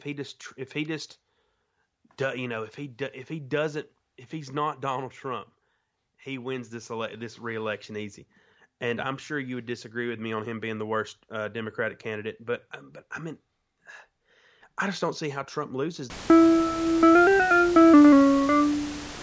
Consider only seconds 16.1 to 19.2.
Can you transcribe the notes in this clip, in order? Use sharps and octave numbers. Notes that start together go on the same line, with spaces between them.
E4
E4
F4
G4
F#4
F4
E4
D4
D4
C#4
D4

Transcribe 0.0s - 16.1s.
if he just if he just, do, you know, if he do, if he doesn't if he's not Donald Trump, he wins this ele- this reelection easy. And I'm sure you would disagree with me on him being the worst uh, Democratic candidate, but but I mean, I just don't see how Trump loses